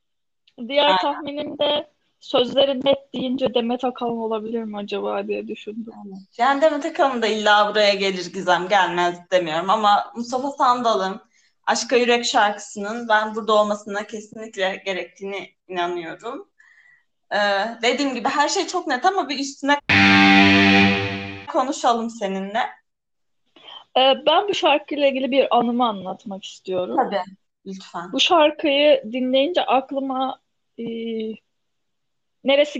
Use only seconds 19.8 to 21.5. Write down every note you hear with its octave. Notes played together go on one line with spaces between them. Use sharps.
G2